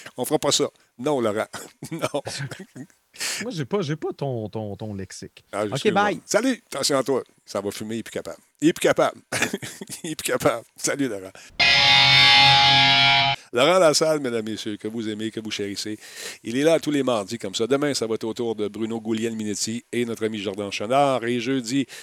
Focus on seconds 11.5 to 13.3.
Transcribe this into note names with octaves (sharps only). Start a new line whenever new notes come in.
F5 G#5